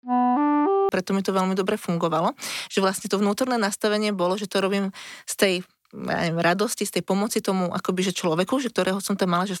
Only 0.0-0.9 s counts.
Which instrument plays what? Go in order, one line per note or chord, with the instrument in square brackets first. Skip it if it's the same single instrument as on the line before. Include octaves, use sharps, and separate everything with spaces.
[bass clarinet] B3
D4
G4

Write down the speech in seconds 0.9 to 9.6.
preto mi to veľmi dobre fungovalo. Že vlastne to vnútorné nastavenie bolo, že to robím z tej neviem, radosti, z tej pomoci tomu akoby, že človeku, že ktorého som tam mala, že